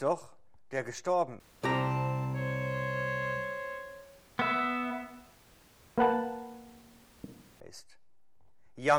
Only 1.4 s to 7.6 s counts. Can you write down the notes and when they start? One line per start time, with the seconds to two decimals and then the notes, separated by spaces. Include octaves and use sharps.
1.63 C2 C4 G4 A5 A#5
2.34 C5 C#5
4.39 B3 E5
5.98 A#3 B4 F#5 A5